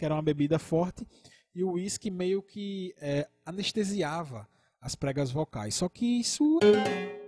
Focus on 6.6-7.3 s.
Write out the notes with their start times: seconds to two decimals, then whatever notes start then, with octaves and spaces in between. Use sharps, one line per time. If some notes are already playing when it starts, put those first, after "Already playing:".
6.61 G#3
6.73 C4
6.85 F#3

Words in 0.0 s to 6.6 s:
era uma bebida forte, e o uísque meio que é, anestesiava as pregas vocais. Só que isso